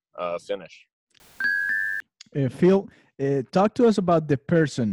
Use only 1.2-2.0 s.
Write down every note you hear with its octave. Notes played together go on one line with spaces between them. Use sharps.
G6
G#6
A6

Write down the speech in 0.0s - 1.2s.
uh, finish.